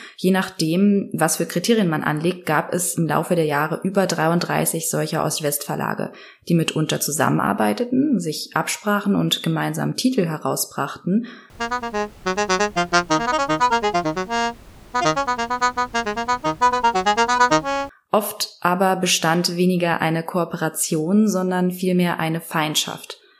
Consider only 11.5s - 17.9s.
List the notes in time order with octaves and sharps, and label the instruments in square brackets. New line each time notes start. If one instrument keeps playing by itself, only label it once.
[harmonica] A#3
B3
A#3
G#3
F#3
G#3
F#3
G#3
F3 F4
F3 F4
D#3 D#4
A#3
B3
D#4
C#4
D#3 D#4
B3 B4
A#3 A#4
G#3 G#4
F3 F4
D#3 D#4
F#3
A#3
B3
F4
D#3 D#4
C#4
B3
A#3
B3
B3
B3
A#3
G#3
A#3
B3
D#3 D#4
B3 B4
B3 B4
A#3 A#4
F#3 F#4
G#3 G#4
A#3 A#4
B3 B4
B3 B4
D#3 D#4
C#4